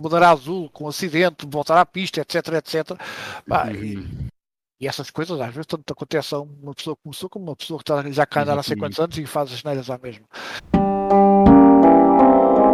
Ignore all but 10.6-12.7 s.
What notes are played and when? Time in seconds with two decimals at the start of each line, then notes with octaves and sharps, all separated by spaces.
10.74 G3 D4
11.10 G3
11.46 A#3 C#4
11.83 E3
12.19 C4
12.56 G#3